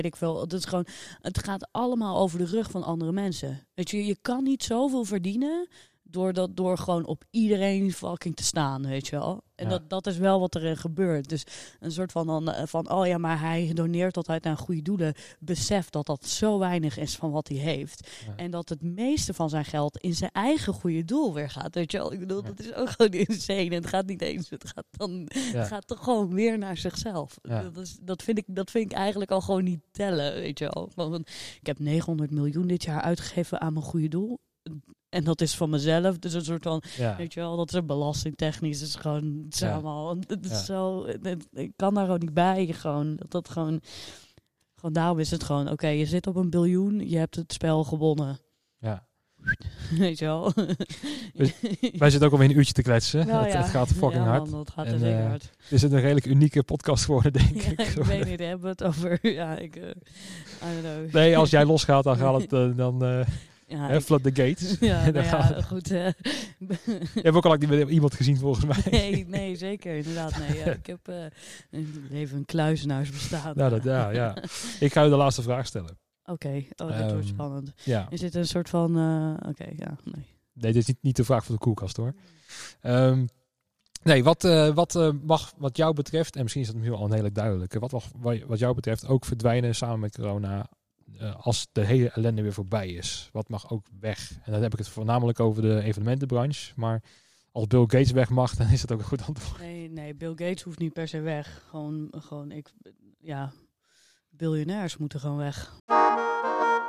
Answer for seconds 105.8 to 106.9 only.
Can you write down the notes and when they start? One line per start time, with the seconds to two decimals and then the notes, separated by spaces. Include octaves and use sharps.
105.90 A#3 D#4 F#4 G#4
106.16 A#4
106.43 A#3 D#4 F#4 C5
106.61 A#4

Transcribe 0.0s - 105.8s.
ik veel. Het is gewoon, het gaat allemaal over de rug van andere mensen. Weet je, je kan niet zoveel verdienen door, dat, door gewoon op iedereen fucking te staan, weet je wel. En Ja. dat, dat is wel wat er eh, gebeurt. Dus een soort van, dan, eh, van, oh ja, maar hij doneert altijd aan goede doelen. Besef dat dat zo weinig is van wat hij heeft. Ja. En dat het meeste van zijn geld in zijn eigen goede doel weer gaat, weet je wel. Ik bedoel, Ja. dat is ook gewoon insane. En het gaat niet eens, het gaat dan het gaat toch gewoon weer naar zichzelf. Dat, is, dat, vind ik, dat vind ik eigenlijk al gewoon niet tellen, weet je wel. Gewoon, ik heb 900 miljoen dit jaar uitgegeven aan mijn goede doel. En dat is van mezelf. Dus een soort van, Ja. weet je wel, dat is belastingtechnisch. Het is gewoon, het is Ja. allemaal, het is Ja. zo, het- ik kan daar ook niet bij. Gewoon, dat dat gewoon, gewoon daarom is het gewoon, oké, je zit op een biljoen, je hebt het spel gewonnen. Ja. Weet je wel. Wij zitten ook alweer een uurtje te kletsen. Nou het, gaat fucking hard. man, dat gaat En, zeker eh, hard. Het is een redelijk unieke podcast geworden, denk ik. ik weet niet, hebben we het over, ja, ik, eh, I don't know. Nee, als jij losgaat, dan gaat het, eh, dan Ja, ik- flood the gates. ja, nou ja, goed. eh, Je hebt ook al iemand gezien, volgens mij. nee, nee, zeker, inderdaad. Nee, ja, ik heb eh, even een kluizenaars bestaan. Nou, dat, ja, ja. Ik ga u de laatste vraag stellen. Oké, oh, dit wordt Ehm, spannend. Ja. Is dit een soort van, eh, oké, ja, nee. Nee, dit is niet, niet de vraag voor de koelkast, hoor. Ehm, nee, wat, wat mag wat jou betreft, en misschien is dat nu al een hele duidelijke, wat mag wa- wat jou betreft ook verdwijnen samen met corona als de hele ellende weer voorbij is? Wat mag ook weg? En dan heb ik het voornamelijk over de evenementenbranche, maar als Bill Gates weg mag, dan is dat ook een goed antwoord. Nee, nee, Bill Gates hoeft niet per se weg. Gewoon, gewoon ik, ja, biljonairs moeten gewoon weg.